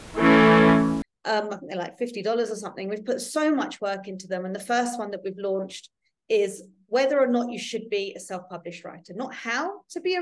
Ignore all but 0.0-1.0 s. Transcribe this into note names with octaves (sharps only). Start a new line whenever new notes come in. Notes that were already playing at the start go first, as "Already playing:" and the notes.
E3 A3 C#4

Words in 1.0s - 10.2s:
Um, they're like $50 or something. We've put so much work into them. And the first one that we've launched is whether or not you should be a self-published writer, not how to be a